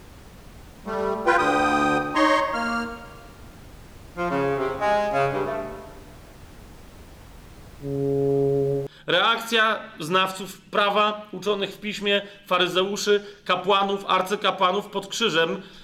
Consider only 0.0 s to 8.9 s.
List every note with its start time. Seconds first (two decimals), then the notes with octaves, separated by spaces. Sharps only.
0.86 G3 A3
1.26 F4 B4 G5
1.38 D2 D3 G5 D#6
2.15 D#4 C#5 A#5 C6 C#6
2.54 A#3 F6
4.17 F3
4.30 C#3
4.57 C3
4.81 G#3
5.14 C#3
5.33 G2
5.47 A3
7.82 C#3